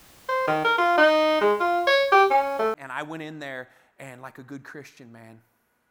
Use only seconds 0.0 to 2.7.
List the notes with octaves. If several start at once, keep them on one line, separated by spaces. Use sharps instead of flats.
C5
D#3
A#4
F4
D#4
G#3
F4
C#5
G4
C#4
A3